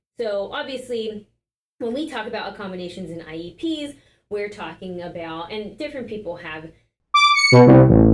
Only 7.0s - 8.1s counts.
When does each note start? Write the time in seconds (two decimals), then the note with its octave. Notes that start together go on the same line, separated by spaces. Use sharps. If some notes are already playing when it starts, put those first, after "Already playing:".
7.14 D6
7.35 C#7
7.52 B2
7.67 C2
7.89 A1